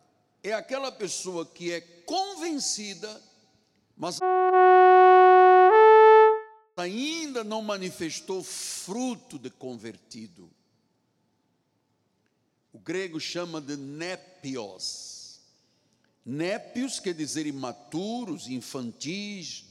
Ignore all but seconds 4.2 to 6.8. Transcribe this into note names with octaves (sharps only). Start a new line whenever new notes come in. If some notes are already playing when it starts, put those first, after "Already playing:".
Already playing: F#4
F#4
A4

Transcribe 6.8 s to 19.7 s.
ainda não manifestou fruto de convertido. O grego chama de népios. Népios quer dizer imaturos, infantis,